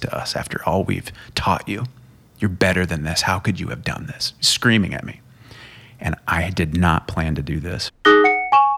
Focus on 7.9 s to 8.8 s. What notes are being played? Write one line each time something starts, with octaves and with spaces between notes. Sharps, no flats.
D#4 G#4 D#6 F#6 A#6 G7
F#5 C#7
G#5 C#6 E7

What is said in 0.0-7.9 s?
to us after all we've taught you? You're better than this. How could you have done this?" Screaming at me. And I did not plan to do this,